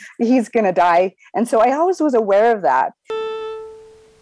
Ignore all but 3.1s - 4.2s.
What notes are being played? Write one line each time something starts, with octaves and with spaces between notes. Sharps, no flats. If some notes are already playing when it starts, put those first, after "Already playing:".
Already playing: A4